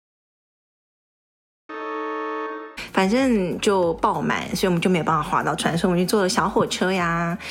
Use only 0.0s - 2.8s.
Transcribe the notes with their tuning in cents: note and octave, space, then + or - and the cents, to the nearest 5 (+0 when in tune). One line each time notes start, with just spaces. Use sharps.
D#4 +0 A4 +0 C#5 +0